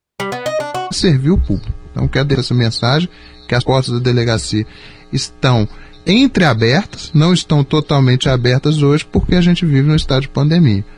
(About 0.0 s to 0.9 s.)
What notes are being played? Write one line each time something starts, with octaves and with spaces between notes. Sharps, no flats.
G3
B3
D#5
D4
F#4